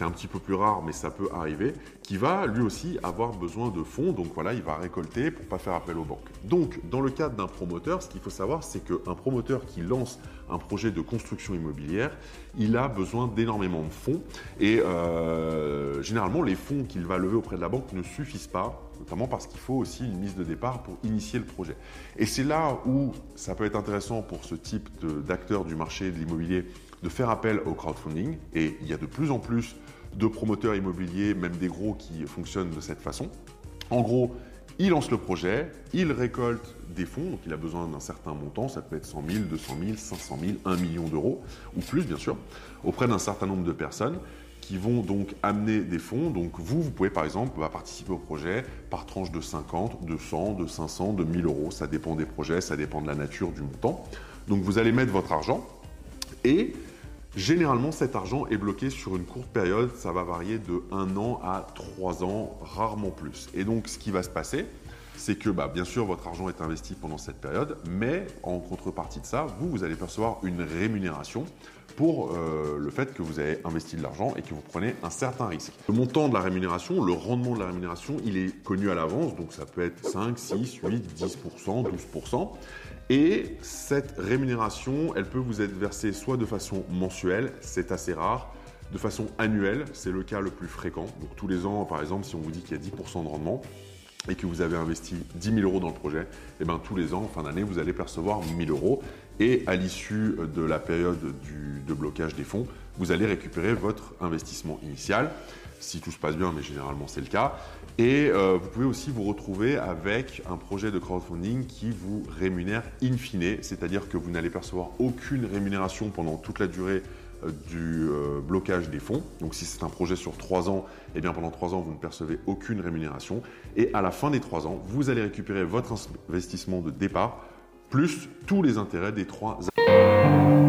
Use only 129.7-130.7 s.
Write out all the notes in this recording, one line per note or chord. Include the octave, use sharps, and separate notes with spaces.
A#4
G2 C5
D3